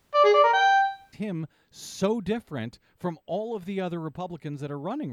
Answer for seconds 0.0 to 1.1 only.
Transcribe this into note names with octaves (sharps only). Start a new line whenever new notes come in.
D5
G#4
D5
A#4
G5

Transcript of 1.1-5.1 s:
him so different from all of the other Republicans that are running